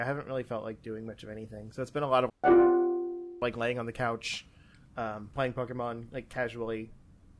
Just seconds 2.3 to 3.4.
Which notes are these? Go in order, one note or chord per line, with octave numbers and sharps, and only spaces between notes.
F4 G4 D5 F#5